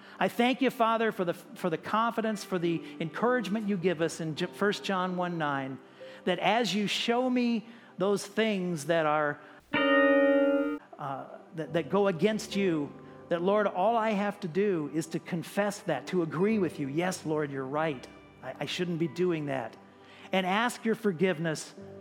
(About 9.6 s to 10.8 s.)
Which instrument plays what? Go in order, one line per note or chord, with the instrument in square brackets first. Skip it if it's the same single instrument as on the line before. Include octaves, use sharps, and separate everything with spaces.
[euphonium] C#4 [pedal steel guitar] D4 A#4 D#5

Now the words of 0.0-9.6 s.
I thank you, Father, for the, for the confidence, for the encouragement you give us in 1 John 1 9, that as you show me those things that, are,